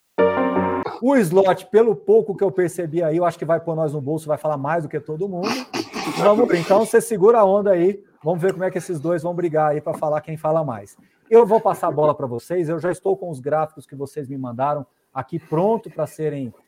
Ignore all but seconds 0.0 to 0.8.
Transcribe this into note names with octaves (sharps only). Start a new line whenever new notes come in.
F#2 A#4 D5
C4
F#2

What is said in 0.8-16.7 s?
O Slot, pelo pouco que eu percebi aí, eu acho que vai pôr nós no bolso, vai falar mais do que todo mundo. Vamos, então você segura a onda aí Vamos ver como é que esses dois vão brigar aí para falar quem fala mais. Eu vou passar a bola para vocês. Eu já estou com os gráficos que vocês me mandaram aqui pronto para serem